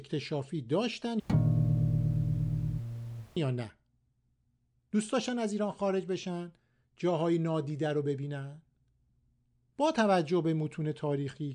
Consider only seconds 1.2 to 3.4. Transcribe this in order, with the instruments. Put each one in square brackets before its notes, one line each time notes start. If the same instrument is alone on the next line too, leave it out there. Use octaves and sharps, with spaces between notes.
[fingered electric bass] G1 D3 D#3 [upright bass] A#2